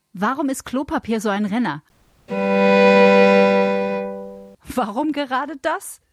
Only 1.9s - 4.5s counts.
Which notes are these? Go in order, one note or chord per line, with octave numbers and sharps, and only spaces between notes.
G3 B4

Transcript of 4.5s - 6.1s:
Warum gerade das?